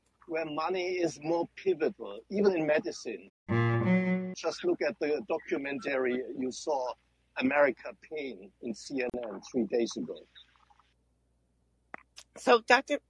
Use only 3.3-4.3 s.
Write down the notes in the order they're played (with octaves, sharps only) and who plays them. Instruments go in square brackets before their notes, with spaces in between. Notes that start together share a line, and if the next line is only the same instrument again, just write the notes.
[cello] A#2
F#3